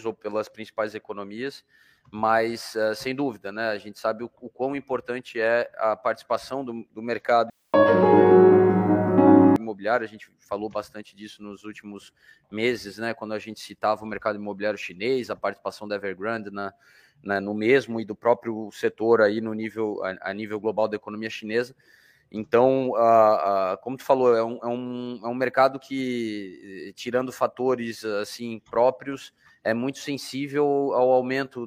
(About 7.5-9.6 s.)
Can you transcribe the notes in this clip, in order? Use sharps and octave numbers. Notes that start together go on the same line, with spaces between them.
G#2 C#5
A#4
F#3
G#4
G#2
F#4
F#3
G#2
F#3
G#2 D#4
F#3
C#4
G#2